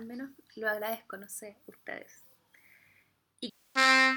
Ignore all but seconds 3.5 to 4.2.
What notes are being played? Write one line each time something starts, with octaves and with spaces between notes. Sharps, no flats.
C4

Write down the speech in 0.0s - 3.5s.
menos lo agradezco, no sé, ustedes. Y